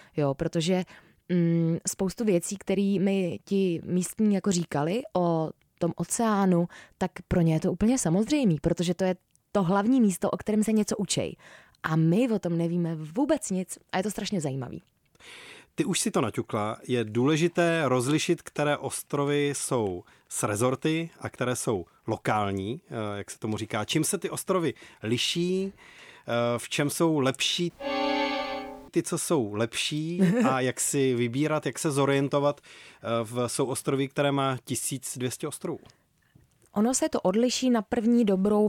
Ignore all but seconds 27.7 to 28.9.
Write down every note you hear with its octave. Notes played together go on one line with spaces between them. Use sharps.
C4 D4 G#4 C#5 G5 C#7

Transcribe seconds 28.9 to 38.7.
ty, co jsou lepší a jak si vybírat, jak se zorientovat eh, v jsou ostrovy, které má 1200 ostrovů. Ono se to odliší na první dobrou